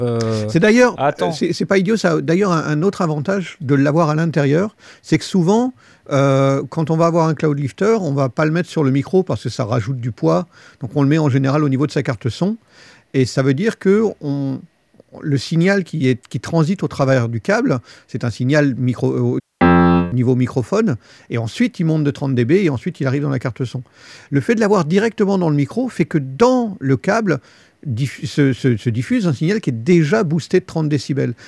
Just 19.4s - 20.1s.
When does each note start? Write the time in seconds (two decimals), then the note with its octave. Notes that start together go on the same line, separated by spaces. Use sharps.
19.61 F2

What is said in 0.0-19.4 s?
Euh, C'est d'ailleurs, Attends. c'est pas idiot, ça. a D'ailleurs, un, un autre avantage de l'avoir à l'intérieur, c'est que souvent, euh, quand on va avoir un cloud lifter, on va pas le mettre sur le micro parce que ça rajoute du poids. Donc, on le met en général au niveau de sa carte son, et ça veut dire que on, le signal qui, est, qui transite au travers du câble, c'est un signal micro, au